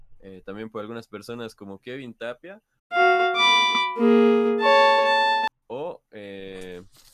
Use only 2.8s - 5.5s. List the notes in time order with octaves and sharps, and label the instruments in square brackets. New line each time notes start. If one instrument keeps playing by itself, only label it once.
[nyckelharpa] F#4 F5
B5 D6
A#3 G#4
C#5 A5
A5